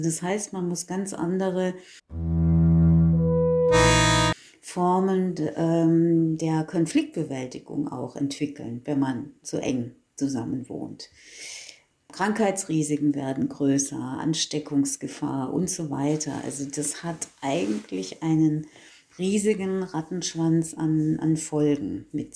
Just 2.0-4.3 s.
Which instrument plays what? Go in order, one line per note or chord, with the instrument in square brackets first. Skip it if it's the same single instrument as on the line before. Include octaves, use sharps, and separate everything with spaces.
[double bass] E2
[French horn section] B4
[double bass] A#1 [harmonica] E3 D#4